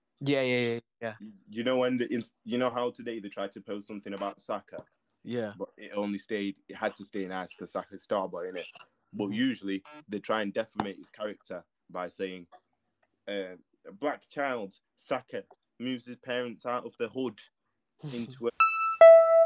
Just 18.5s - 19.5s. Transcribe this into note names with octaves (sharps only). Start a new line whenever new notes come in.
E6
E5